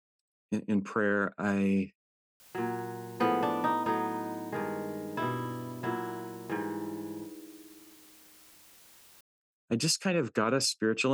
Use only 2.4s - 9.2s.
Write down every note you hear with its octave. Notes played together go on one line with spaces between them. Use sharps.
A#2 F#3
A2 F3 G#3 B3
D4
D#4
A2 F#3 D#4
G2 D#3 G#3
B2 G3 E4
A#2 F#3 E4
G#2 E3 G3